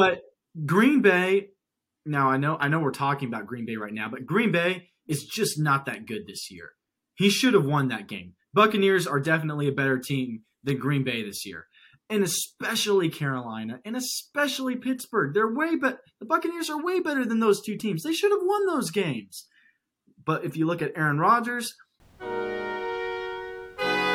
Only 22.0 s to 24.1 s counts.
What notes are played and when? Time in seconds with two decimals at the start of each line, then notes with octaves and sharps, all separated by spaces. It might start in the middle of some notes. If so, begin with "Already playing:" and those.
22.21 A#2 G#3 D#4 F#4 A#4
23.79 C#3 F#3 B3 D#4 G#4 B4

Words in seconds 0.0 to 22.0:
But Green Bay. Now, I know, I know, we're talking about Green Bay right now, but Green Bay is just not that good this year. He should have won that game. Buccaneers are definitely a better team than Green Bay this year, and especially Carolina, and especially Pittsburgh. They're way but the Buccaneers are way better than those two teams. They should have won those games. But if you look at Aaron Rodgers,